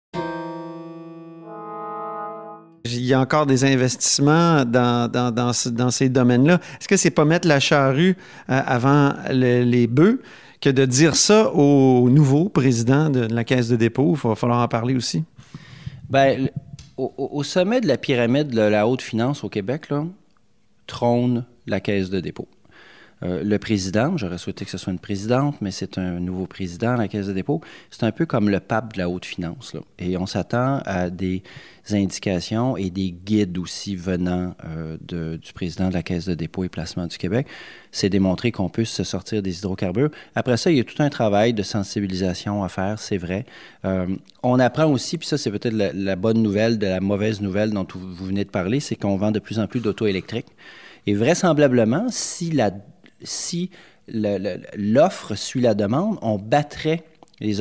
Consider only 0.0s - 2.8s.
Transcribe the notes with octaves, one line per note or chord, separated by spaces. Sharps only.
E3 F3 D#4 C5
G#3 A3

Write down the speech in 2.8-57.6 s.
Il y a encore des investissements dans, dans, dans, ce- dans ces domaines-là. Est-ce que c'est pas mettre la charrue avant le- les bœufs que de dire ça au nouveau président de la Caisse de dépôt? Il va falloir en parler aussi. Ben, au sommet de la pyramide de la haute finance au Québec, là, trône la caisse de dépôt. Euh, le président, j'aurais souhaité que ce soit une présidente, mais c'est un nouveau président, la Caisse de dépôt. C'est un peu comme le pape de la haute finance. Et on s'attend à des indications et des guides aussi venant euh, du président de la Caisse de dépôt et placement du Québec. C'est démontrer qu'on peut se sortir des hydrocarbures. Après ça, il y a tout un travail de sensibilisation à faire, c'est vrai. Euh, on apprend aussi, puis ça c'est peut-être la, la bonne nouvelle de la mauvaise nouvelle dont vous venez de parler, c'est qu'on vend de plus en plus d'auto électriques. Et vraisemblablement, si la si l'offre suit la demande, on battrait les